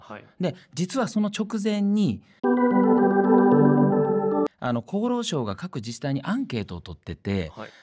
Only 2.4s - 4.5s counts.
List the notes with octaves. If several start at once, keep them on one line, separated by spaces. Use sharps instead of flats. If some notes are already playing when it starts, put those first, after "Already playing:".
B3 G4
B4
G3 B4
A4
G3 G4
G4
B3 A4
G4
D3 A4
G4
G3
A4
G3
D4